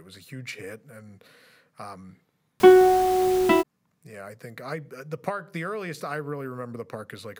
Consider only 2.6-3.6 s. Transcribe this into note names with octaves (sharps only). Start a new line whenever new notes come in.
F#4
E4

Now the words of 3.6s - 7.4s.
yeah, I think I the park the earliest I really remember the park is like